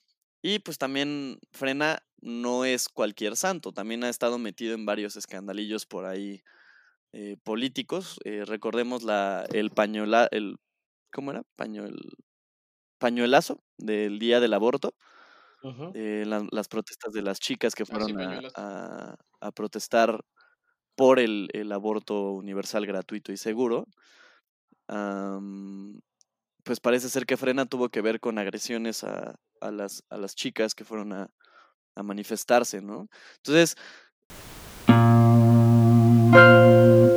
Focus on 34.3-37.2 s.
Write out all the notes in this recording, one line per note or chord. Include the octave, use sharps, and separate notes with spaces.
A#2
F4 C5 F6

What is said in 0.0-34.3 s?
Y pues también Frena no es cualquier santo, también ha estado metido en varios escandalillos por ahí eh, políticos. Eh, recordemos la, el pañola, el, ¿cómo era? Pañuel, pañuelazo del día del aborto. Eh, las protestas de las chicas que ah, fueron a, protestar por el, aborto universal, gratuito y seguro. pues parece ser que Frena tuvo que ver con agresiones a, las, a las chicas que fueron a, manifestarse, ¿no? Entonces,